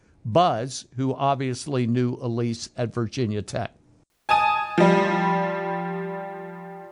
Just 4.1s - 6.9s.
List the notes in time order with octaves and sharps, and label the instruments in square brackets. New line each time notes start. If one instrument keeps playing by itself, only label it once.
[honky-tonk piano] G#5 A5 D#6 D#7
F3 G3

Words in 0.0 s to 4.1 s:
Buzz, who obviously knew Elise at Virginia Tech.